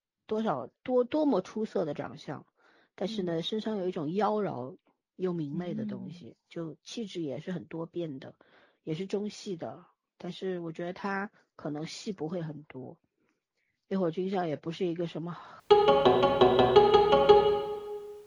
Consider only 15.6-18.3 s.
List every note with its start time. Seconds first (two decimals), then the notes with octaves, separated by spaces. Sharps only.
15.71 G#4
15.88 C#4
16.06 B2
16.23 C#4
16.41 B2
16.59 B2
16.76 G#4
16.94 G#4
17.12 C#4
17.29 G#4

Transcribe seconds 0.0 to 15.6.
多少多多么出色的长相，但是呢，身上有一种妖娆又明媚的东西，就气质也是很多变的，也是中戏的。但是我觉得他可能戏不会很多，《烈火军校》也不是一个什么